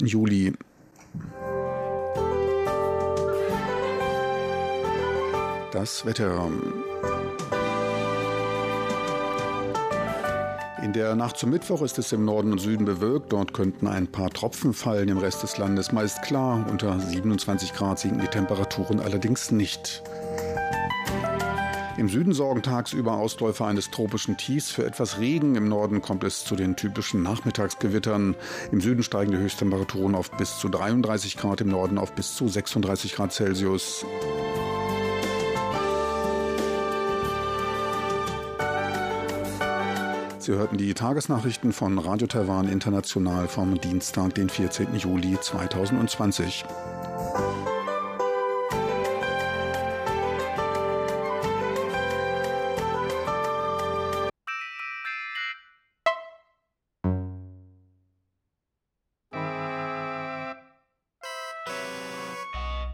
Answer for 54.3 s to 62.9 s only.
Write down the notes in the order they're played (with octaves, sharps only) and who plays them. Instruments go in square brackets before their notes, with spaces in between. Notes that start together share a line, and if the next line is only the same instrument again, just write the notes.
[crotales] D6 E6 G6 A#6 D7 E7
B6 D#7
E6 B6 D#7 E7
E6 G6 A6 C7 D7 E7
F#6 A6 A#6 C7 F#7
[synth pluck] E5 C6
F#2
[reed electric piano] G2 D#3 B5 [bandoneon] C4 [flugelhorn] G#4 [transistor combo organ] E5 D6
[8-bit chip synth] C5 B5 [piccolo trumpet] E5
[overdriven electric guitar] C3 F#3 [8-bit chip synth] B4 C#5
[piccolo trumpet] C#6
[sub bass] B1 [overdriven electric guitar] D#5 F#5